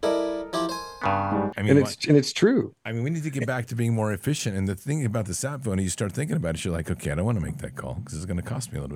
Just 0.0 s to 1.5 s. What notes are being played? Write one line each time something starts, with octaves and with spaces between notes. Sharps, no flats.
G3 E4 A4 A#4 D#5
F3 E4 G4
C5 G#5
G2 C#3 B3
G#2 G3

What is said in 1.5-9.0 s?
I mean, and it's, and it's true. I mean, we need to get back to being more efficient. And the thing about the sat phone, you start thinking about it, you're like, okay, I don't want to make that call because it's going to cost me a little